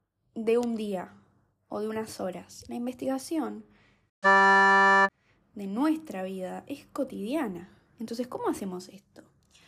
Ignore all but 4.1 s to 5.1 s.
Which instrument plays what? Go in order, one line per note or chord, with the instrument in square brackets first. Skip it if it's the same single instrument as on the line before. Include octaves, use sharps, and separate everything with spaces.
[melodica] G3 D5